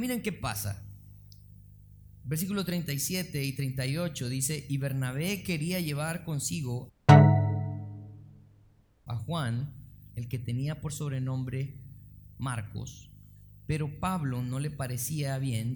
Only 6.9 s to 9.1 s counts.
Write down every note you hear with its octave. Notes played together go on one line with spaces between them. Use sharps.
G#2 D3 E5 F#5 A#5 B6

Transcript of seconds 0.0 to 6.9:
miren qué pasa. Versículo 37 y 38 dice, y Bernabé quería llevar consigo